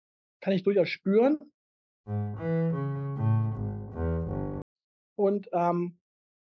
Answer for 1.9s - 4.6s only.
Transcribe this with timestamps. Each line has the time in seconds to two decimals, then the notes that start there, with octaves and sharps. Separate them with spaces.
2.07 G#2
2.37 E3
2.74 C#3
3.16 A2
3.56 G#1
3.92 E2
4.28 G1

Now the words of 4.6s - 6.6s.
Und ähm,